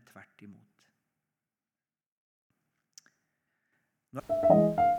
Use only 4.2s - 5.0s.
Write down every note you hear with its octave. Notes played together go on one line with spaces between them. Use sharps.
E5
E5
E3 G#3 D#5
F5